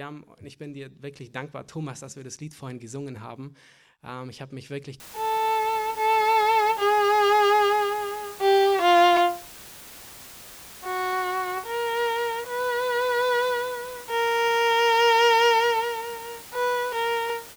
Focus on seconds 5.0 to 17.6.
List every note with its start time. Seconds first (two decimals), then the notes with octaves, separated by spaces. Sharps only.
5.16 A4
5.97 A4
6.79 G#4
8.41 G4
8.81 F4
10.84 F#4
11.66 A#4
12.48 B4
14.10 A#4
16.54 B4
16.94 A#4